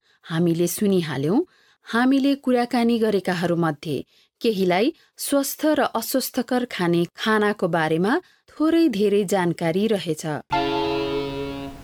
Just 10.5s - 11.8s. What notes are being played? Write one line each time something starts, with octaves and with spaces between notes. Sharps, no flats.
C#3 C#4 E4 G#4 F5 A5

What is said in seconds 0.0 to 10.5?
हामीले सुनिहाल्यौं हामीले कुराकानी गरेकाहरू मध्ये केहीलाई स्वस्थ र अस्वस्थकर खाने खानाको बारेमा थोरै धेरै जानकारी रहेछ।